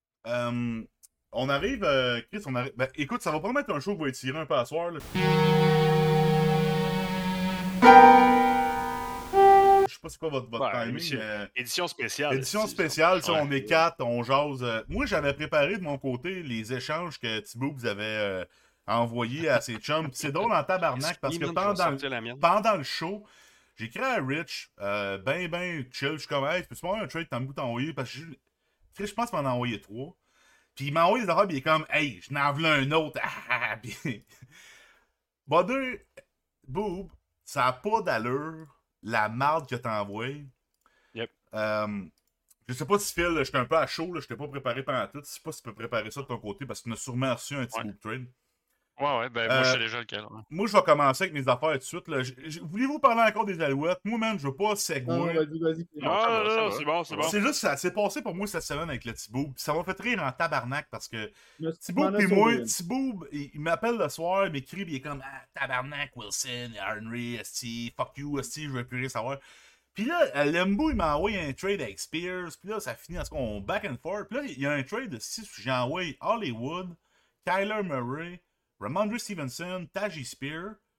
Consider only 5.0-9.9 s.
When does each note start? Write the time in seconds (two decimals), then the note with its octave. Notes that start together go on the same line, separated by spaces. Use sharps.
5.15 D#3 F#3
7.82 B3 A#4 G5
9.34 G4